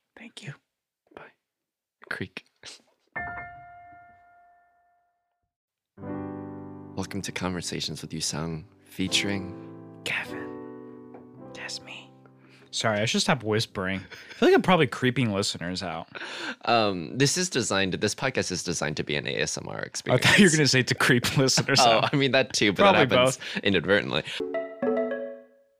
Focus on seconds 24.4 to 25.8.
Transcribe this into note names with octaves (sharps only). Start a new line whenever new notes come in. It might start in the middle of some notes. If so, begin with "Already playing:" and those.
Already playing: C#4 F#4 A4
E5
B3 A4 C#5
E5
C#5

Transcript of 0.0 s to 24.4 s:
Thank you. Bye. Creek. Welcome to Conversations with Yusong, featuring Kevin. That's me. Sorry, I should stop whispering. I feel like I'm probably creeping listeners out. Um, this is designed. This podcast is designed to be an ASMR I experience. thought you were going to say to creep listeners Oh, out. I mean that too, but Probably that happens inadvertently.